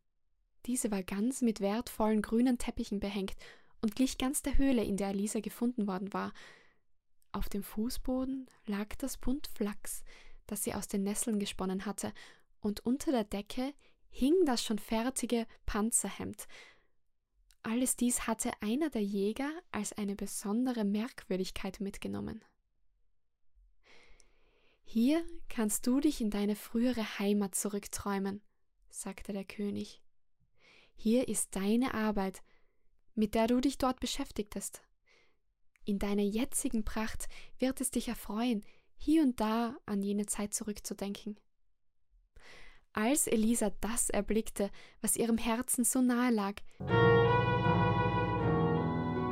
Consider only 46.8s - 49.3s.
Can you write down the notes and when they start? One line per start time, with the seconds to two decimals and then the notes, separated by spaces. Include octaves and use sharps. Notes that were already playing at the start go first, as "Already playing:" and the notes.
Already playing: F#1
46.89 A#1 A#2 F#3 C#4 E4 A#4
47.27 B4
47.64 A#1 G#2 D#3 A#3
48.40 E1 E2 B2 G#3 C#4 A#4
48.78 B4
49.16 F#4